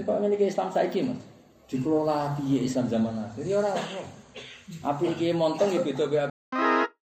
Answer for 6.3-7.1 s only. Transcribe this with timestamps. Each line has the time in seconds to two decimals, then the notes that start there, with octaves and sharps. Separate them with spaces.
6.52 C4
6.55 D#5
6.58 E4
6.61 G#4
6.64 A#4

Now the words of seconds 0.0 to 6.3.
kok ngene iki Islam saiki Mas. Dikelola piye Islam zaman akhir ya ora. Api iki montong ya beda karo